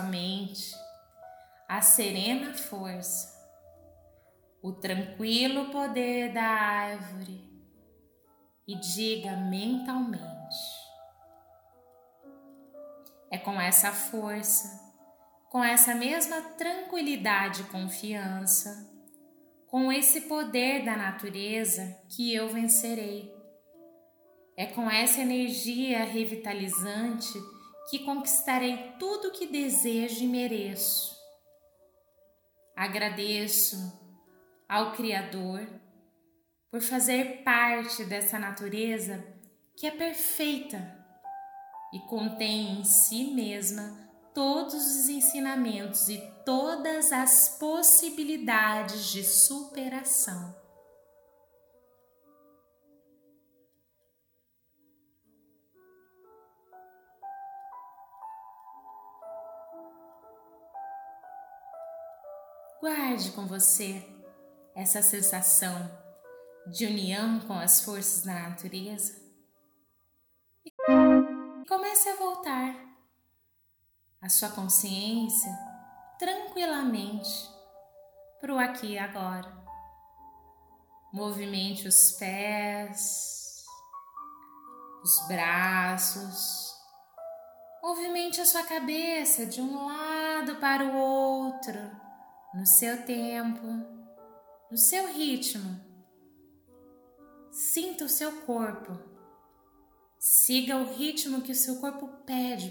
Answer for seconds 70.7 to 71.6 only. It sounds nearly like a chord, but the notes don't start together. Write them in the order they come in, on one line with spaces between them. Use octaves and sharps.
C5 D#5 C4 D#4